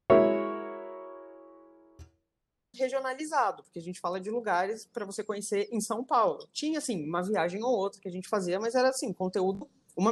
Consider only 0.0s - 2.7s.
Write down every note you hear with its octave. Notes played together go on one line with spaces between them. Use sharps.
G#3 E4 F#4 A#4 C#5 E5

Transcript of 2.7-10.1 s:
regionalizado, porque a gente fala de lugares para você conhecer em São Paulo. Tinha, assim, uma viagem ou outra que a gente fazia, mas era, assim, conteúdo uma